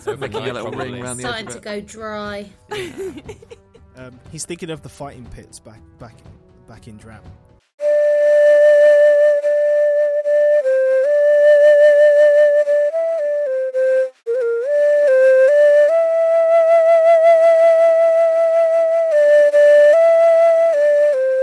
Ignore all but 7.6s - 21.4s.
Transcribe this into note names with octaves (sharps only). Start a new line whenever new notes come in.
D5
D5
D5
C5
D5
D5
E5
D5
C5
C5
A#4
C5
A#4
D5
C5
D5
E5
D5
D5
E5
D5
C5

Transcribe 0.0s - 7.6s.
So Making a little ring around the edge Starting of to it. go dry. um, he's thinking of the fighting pits back, back, back in Dram,